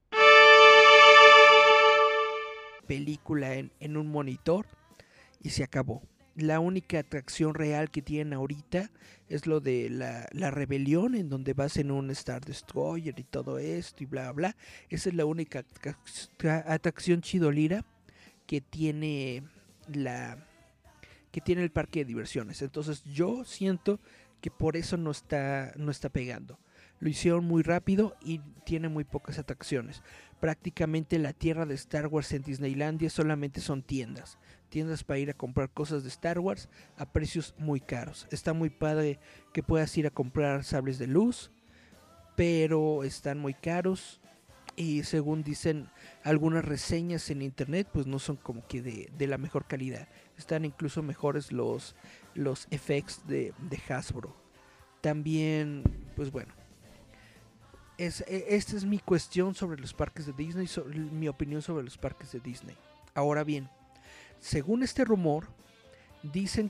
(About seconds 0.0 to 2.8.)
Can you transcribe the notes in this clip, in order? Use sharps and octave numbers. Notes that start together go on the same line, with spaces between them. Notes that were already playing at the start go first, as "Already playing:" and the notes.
A4 D5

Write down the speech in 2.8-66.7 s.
película en, en un monitor y se acabó la única atracción real que tienen ahorita es lo de la, rebelión, en donde vas en un Star Destroyer y todo esto y bla bla. Esa es la única atracción chidolira que tiene la que tiene el parque de diversiones. Entonces yo siento que por eso no está no está pegando. Lo hicieron muy rápido y tiene muy pocas atracciones. Prácticamente la tierra de Star Wars en Disneylandia solamente son tiendas tiendas para ir a comprar cosas de Star Wars a precios muy caros. Está muy padre que puedas ir a comprar sables de luz, pero están muy caros. Y según dicen algunas reseñas en internet, pues no son como que de, la mejor calidad. Están incluso mejores los, los effects de, Hasbro. También, pues bueno, es, e, esta es mi cuestión sobre los parques de Disney, mi opinión sobre los parques de Disney. Ahora bien, según este rumor, dicen